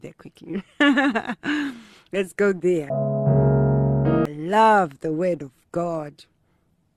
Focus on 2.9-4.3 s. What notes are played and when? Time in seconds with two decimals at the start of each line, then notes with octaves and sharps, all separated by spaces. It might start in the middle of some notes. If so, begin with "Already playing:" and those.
Already playing: C#3 G#3 B3 E5
3.26 C#2 C#3 F#3 A#3
4.05 E3 A#3 D#4